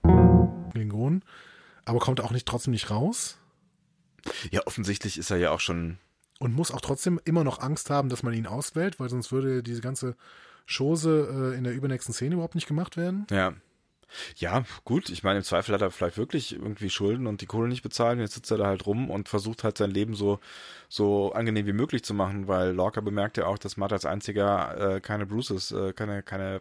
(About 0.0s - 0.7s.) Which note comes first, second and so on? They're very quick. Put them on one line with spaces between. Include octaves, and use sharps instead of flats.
E2 F#3 A#2 F3